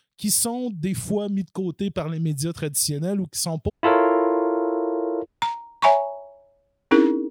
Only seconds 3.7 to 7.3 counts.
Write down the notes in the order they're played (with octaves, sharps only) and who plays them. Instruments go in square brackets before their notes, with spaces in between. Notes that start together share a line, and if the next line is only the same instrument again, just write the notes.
[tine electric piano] E4 F4 A4 A#4 C#5
[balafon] A#5
C#5 E5 G#5 A#5 B5 C#6
C4 C#4 D#4 E4 G#4 A#4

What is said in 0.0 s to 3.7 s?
qui sont des fois mis de côté par les médias traditionnels ou qui sont pas